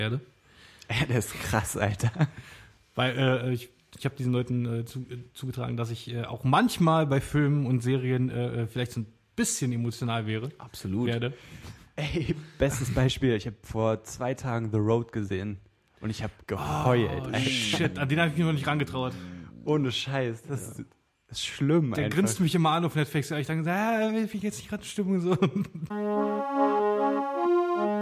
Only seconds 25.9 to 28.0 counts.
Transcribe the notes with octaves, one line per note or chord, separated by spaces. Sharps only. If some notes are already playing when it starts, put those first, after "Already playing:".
Already playing: G#3
C#4
G#3
C#4
F4
G#3